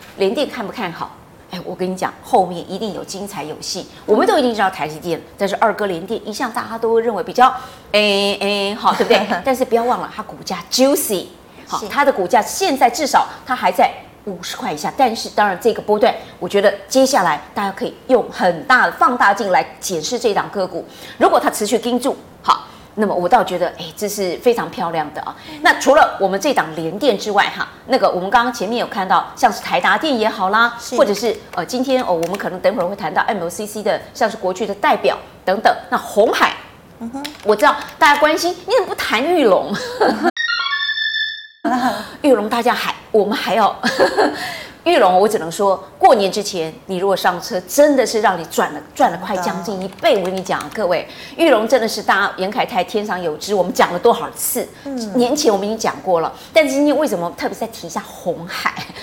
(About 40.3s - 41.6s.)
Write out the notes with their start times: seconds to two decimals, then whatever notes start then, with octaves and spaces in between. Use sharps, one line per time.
40.37 A#6
40.48 F6
40.59 C#6
40.71 A6